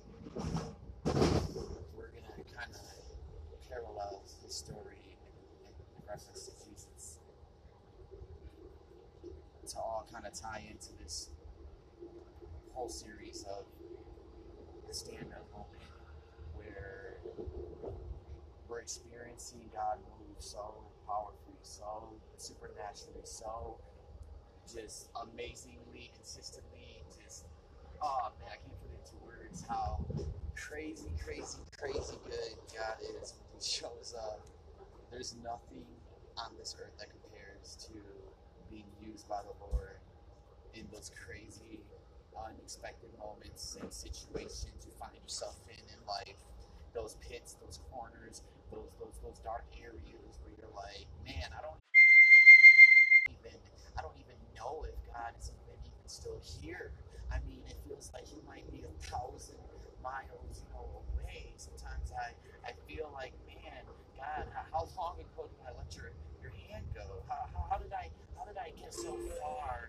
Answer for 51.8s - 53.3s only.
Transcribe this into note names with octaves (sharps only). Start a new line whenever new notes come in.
C7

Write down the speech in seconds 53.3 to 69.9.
even I don't even know if God is even even still here. I mean, it feels like He might be a thousand miles, you know, away. Sometimes I I feel like, man, God, how, long ago did I let your your hand go? How, how, how did I how did I get so far?